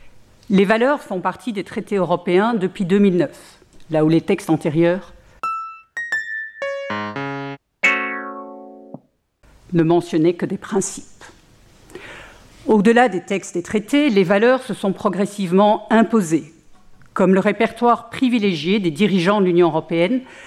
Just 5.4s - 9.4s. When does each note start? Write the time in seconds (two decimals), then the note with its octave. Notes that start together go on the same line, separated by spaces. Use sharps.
5.43 E6
5.97 A#6
6.12 A6
6.62 C#5
6.90 G#2
7.16 C#3
7.83 A3 C#4 F#4 C5 C#5